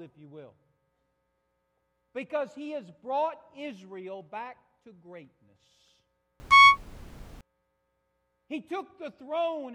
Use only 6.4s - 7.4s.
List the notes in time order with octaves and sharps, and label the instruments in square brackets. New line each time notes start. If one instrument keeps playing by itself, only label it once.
[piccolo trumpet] C#6